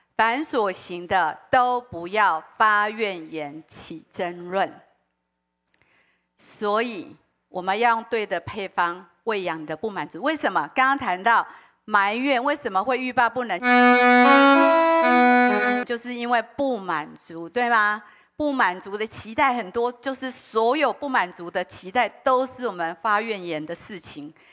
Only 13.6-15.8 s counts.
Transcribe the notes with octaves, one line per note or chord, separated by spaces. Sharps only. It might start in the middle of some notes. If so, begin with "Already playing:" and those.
B3
B3
C#4
E4
B3
G#3
B3